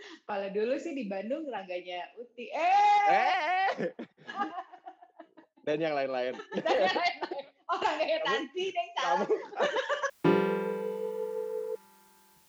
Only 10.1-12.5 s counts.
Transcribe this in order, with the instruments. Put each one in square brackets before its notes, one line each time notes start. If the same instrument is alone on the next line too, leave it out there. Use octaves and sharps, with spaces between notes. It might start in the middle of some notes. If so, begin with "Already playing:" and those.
[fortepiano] F3 G3 [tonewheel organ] A4 B4